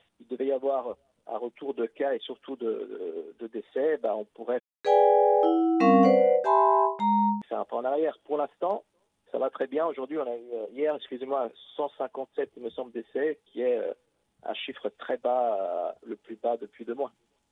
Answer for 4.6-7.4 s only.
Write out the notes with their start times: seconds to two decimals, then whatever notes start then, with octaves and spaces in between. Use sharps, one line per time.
4.85 G#4 B4 D5 G5 G#5
5.43 E4 F#5
5.80 G3 C4 C#4 A#4 F5 C#6
6.03 B4 C5 D5 F#5
6.44 G4 E5 G#5 A5 B5 C6
6.99 G#3 A#5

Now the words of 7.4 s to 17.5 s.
faire un pas en arrière. Pour l'instant, ça va très bien. Aujourd'hui, on a eu hier, excusez-moi, 157, il me semble, décès, qui est un chiffre très bas, le plus bas depuis deux mois.